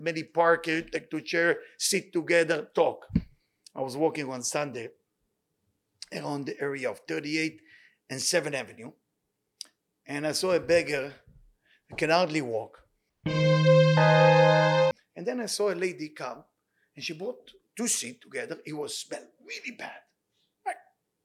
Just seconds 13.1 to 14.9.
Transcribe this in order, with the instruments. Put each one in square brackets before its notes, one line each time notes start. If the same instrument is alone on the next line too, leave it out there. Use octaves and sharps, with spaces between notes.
[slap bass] D#3 [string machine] C5
[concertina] D#4 G#5 [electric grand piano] B4 D#5 A5